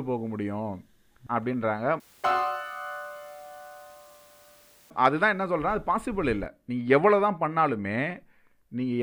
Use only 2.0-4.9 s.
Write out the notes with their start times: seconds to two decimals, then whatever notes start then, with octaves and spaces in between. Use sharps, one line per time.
2.24 D5 F5 F#5 C6 D#6 E6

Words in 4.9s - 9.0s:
அதுதான் என்ன சொல்கிறேன் அது பாசிபிள் இல்லை. நீ எவ்வளோ தான் பண்ணாலுமே நீங்கள்